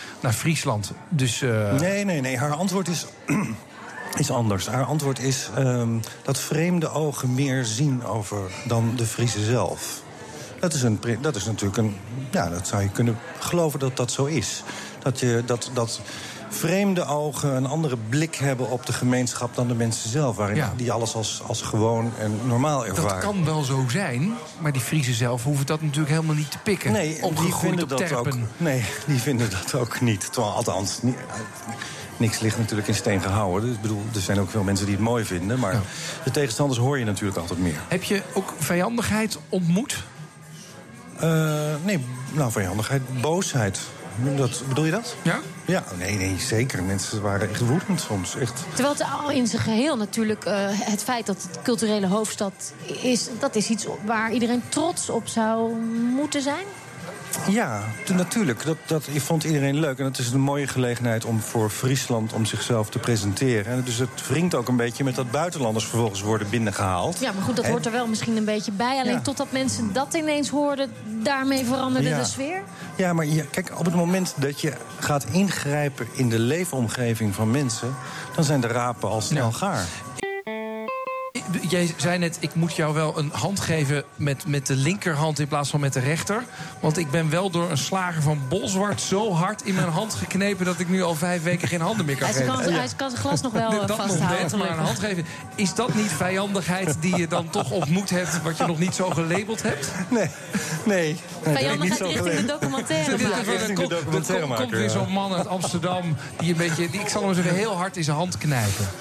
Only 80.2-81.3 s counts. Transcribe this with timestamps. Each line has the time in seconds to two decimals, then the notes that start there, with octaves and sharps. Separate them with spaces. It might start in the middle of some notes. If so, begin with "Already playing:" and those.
80.23 G4
80.47 A3
80.88 C5
81.07 C5